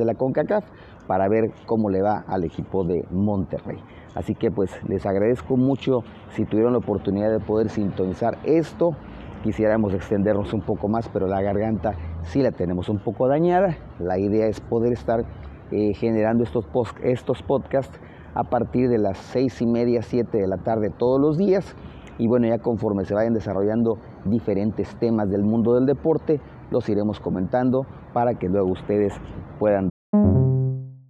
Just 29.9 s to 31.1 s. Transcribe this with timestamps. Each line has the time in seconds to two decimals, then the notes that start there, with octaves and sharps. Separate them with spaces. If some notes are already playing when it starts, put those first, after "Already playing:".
30.13 G#3
30.24 F#2
30.34 C3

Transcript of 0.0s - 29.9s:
la CONCACAF, para ver cómo le va al equipo de Monterrey. Así que pues les agradezco mucho si tuvieron la oportunidad de poder sintonizar esto. Quisiéramos extendernos un poco más, pero la garganta sí la tenemos un poco dañada. La idea es poder estar eh, generando estos, estos podcasts a partir de las seis y media, siete de la tarde todos los días y bueno, ya conforme se vayan desarrollando diferentes temas del mundo del deporte, los iremos comentando para que luego ustedes puedan